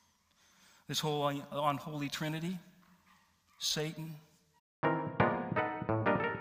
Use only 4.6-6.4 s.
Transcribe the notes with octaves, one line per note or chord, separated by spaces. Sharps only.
D#3 E3 C4 A#4
F3 G#3 A#3 B3 A#4 D5
D#4 A4 B4 F#5
A2
G3 A#3 D4 A#4 D#5
A4 A#4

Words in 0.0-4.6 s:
This whole unholy trinity Satan,